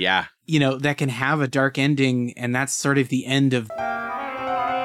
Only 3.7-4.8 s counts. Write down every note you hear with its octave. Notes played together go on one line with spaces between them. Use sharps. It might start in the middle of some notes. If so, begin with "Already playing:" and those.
Already playing: E5
A#3 G5
B3
C#4
C4
C4 G5
F#5
B3 F5
C4 F#5